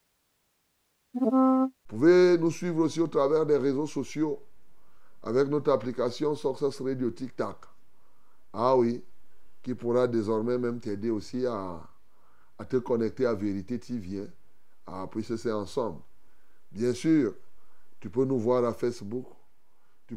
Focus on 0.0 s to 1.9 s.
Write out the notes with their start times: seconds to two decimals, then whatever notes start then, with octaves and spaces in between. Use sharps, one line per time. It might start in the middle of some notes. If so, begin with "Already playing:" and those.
1.14 B3
1.20 C4
1.25 A3
1.30 C4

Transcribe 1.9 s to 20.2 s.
pouvez nous suivre aussi au travers des réseaux sociaux avec notre application Success Radio TikTok. Ah oui, qui pourra désormais même t'aider aussi à, à, te connecter à Vérité TV. Hein. Ah, puisque c'est ensemble. Bien sûr, tu peux nous voir à Facebook, tu